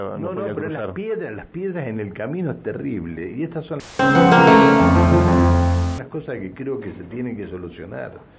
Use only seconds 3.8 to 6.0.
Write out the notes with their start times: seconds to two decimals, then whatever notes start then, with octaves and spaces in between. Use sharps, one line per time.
3.99 C#3 C4
4.15 F3 B3
4.32 C#3 A#3
4.47 C#3 A3
4.63 C#3
4.80 F2
4.96 F3
5.12 F3
5.28 F2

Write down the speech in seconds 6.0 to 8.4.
las cosas que creo que se tienen que solucionar